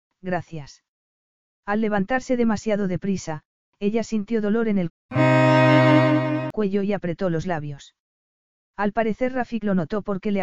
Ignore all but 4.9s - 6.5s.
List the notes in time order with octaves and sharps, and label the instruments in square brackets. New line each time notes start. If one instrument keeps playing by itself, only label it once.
[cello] C3 D#4